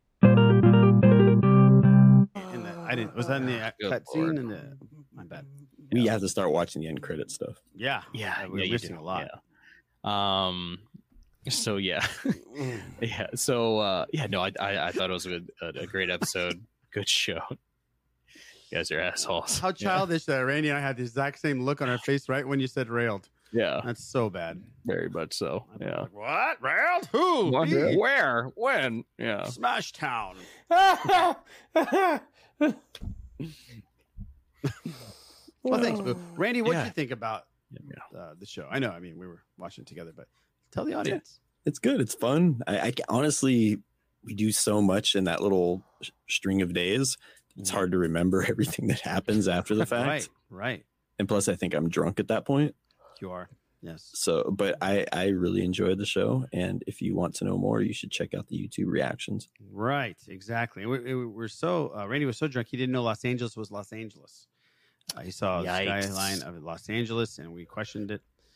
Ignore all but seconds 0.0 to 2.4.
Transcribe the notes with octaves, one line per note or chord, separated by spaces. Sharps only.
A#2 G3 C5
A#4
G4
A#2 G3 F4
A#4
G4
A#2 G3 C5
A#4
G4
A#4
C3 G3 G4
C3 G3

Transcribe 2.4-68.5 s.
In the, I didn't. Was that in the Good cut lord. scene? In the my bad. We have to start watching the end credit stuff. Yeah, Yeah, we're yeah, missing a lot. Yeah. Um. So yeah, yeah. So uh, yeah. No, I, I I thought it was a, a, a great episode. Good show. You guys are assholes. How childish that Randy and I had the exact same look on our face right when you said railed. Yeah, That's so bad. very much so. Yeah. What? Round? Who? What? Where? When? Yeah. Smash Town. Well, thanks, Boo. Randy, what would Yeah. you think about uh, the show? I know, I mean, we were watching it together, but tell the audience. It's good. It's fun. I, I honestly, we do so much in that little sh- string of days. It's hard to remember everything that happens after the fact. Right, right. And plus, I think I'm drunk at that point. You are. Yes. So, but I, I really enjoyed the show. And if you want to know more, you should check out the YouTube reactions. Right, exactly. We, we, we're so, uh, Randy was so drunk, he didn't know Los Angeles was Los Angeles. Uh, he saw the skyline of Los Angeles and we questioned it.